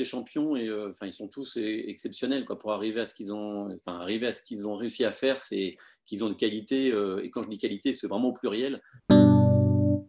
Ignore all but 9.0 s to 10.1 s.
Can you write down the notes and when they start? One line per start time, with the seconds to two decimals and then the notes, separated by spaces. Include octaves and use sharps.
9.10 G2 B2 D4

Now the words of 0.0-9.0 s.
champions, et, euh, enfin, ils sont tous exceptionnels quoi, pour arriver à ce qu'ils ont, enfin, arriver à ce qu'ils ont réussi à faire, c'est qu'ils ont des qualités, euh, et quand je dis qualité, c'est vraiment au pluriel,